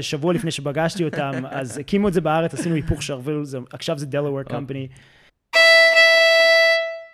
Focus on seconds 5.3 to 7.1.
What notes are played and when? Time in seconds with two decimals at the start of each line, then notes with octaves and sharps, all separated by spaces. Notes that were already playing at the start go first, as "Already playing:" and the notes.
5.54 E5
5.95 E5